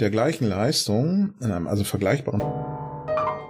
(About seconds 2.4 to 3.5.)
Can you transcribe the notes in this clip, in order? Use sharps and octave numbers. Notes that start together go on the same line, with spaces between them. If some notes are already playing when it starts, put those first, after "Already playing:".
Already playing: F1 D#2 D3 G#3 D4 D5
D#5
D6
C6